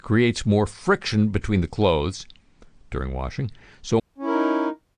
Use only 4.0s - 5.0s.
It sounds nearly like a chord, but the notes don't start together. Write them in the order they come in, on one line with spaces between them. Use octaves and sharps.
C#4 E4 A#4 D#4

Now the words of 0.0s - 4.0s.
creates more friction between the clothes during washing, so